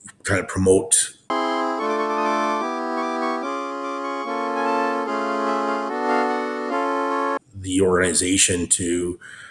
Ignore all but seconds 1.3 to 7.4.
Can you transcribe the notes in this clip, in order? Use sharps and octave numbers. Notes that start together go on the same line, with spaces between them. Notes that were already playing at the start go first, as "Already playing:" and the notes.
Already playing: C4 E4 G#4 C6
A3 D4 F4 A4 C#6
D6
C#6
D6
D#6
D6
B3 E4 G4
C#6
D6
C#6
C#4 F4 G#4 D6
D6
C#6
A#3 C#4 F4 A4
G#5
A5
A3 C#4 F4 G#4 F5
E5
F5
B3 D4 F#4 A4
F5
F#5
C#4 F4 A4 F5
C#5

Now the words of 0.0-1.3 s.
kind of promote